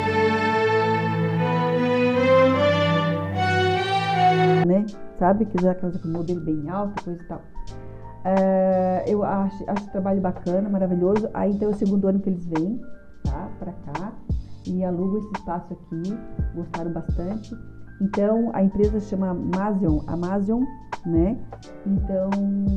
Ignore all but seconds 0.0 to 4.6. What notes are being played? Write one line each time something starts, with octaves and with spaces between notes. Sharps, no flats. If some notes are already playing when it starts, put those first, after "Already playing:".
Already playing: G2 D3 A3 A4
A2 E3
B3 B4
B3 B4
G2 E3 C4 C5
D4 D5
F#4 F#5
A2 E3 G4 G5
F#4 F#5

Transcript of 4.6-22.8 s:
né? Sabe? Que usa aquelas modelo bem alto, coisa e tal. É, eu acho, acho trabalho bacana, maravilhoso. Aí então é o segundo ano que eles vêm, tá? Pra cá. E alugam esse espaço aqui. Gostaram bastante. Então a empresa chama Amazion, Amazion, né? Então